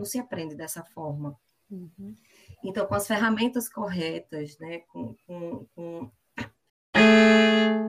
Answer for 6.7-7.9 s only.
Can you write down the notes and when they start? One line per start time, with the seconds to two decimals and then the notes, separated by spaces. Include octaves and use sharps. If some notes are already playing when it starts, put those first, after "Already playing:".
6.94 A3 G#4